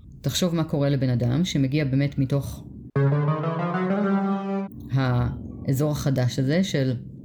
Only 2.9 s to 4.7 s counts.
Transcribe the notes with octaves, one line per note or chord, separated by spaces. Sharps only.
C#3
D3
D#3
E3
F3
F#3
G3
G#3
G3